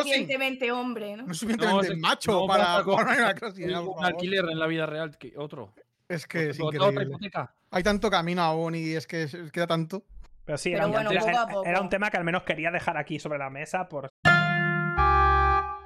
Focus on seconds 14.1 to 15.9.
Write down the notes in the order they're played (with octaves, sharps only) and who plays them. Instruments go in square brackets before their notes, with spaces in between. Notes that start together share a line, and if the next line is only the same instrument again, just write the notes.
[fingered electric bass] D#3 F#3 G3 [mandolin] F4 F5
[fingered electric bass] C#2 [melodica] G4 G5 G#5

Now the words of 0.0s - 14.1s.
No es suficientemente hombre, ¿no? No es suficientemente macho para jugar Animal Crossing. Un alquiler en la vida real que otro. Es que es increíble. Hay tanto camino aún y es que queda tanto. Pero sí, era, un, tema que al menos quería dejar aquí sobre la mesa por